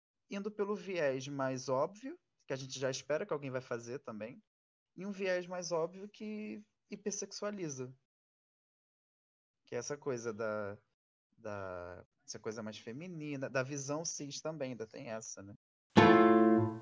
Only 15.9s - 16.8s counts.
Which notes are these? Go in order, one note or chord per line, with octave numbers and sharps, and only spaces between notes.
A2 A3 F4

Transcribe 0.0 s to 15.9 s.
indo pelo viés mais óbvio, que a gente já espera que alguém vai fazer também, e um viés mais óbvio que hipersexualiza. Que é essa coisa da, da essa coisa mais feminina, da visão cis também, ainda tem essa, né?